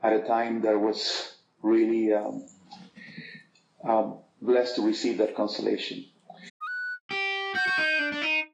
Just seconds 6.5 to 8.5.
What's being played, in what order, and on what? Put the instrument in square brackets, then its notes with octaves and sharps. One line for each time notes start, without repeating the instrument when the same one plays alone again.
[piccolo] D#6
F#6
[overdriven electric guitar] G4
[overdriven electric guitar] F#4 [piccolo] G6
[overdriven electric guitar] F#4
D#4
D4
D4
D#4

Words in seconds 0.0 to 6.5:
at a time that was really um, um, blessed to receive that consolation.